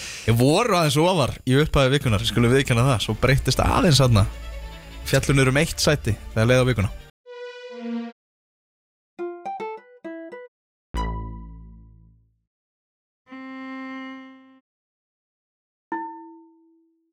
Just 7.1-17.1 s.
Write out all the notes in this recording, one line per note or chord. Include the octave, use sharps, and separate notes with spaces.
B4
A#3
F4
G5
A4
B4
E4
B4
A1 B5
C4
E4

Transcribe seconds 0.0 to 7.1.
Ég voru aðeins ofar í upphæði vikunar, skulum viðkjanna það. Svo breyttist aðeins aðna fjallunur um eitt sæti þegar leið á vikuna.